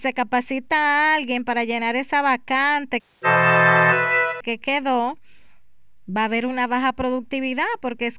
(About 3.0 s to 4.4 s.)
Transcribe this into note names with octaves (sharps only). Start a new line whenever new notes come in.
B2 E3 A4 C5 D#5 A5
B4 E5